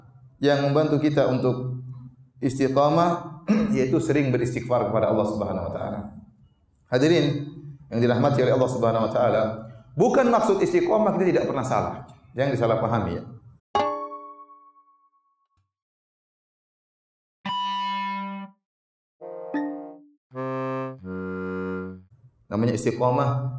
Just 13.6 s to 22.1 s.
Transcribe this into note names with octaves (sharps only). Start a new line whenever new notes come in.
D4 G#4 C#6
G3 B5
D#3 F3
D4 A6 A#6
C3
F#2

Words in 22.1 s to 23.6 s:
Namanya istiqomah